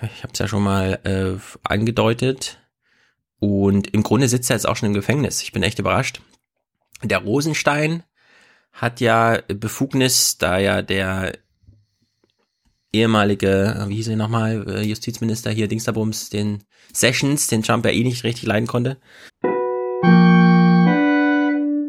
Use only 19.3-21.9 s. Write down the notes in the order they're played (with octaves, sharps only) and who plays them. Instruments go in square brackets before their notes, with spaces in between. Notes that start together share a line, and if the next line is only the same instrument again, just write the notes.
[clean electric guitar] F#4 B4
[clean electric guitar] F3 A#3 [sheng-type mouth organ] G5 C#6
[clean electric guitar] D4 [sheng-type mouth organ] B4 F#5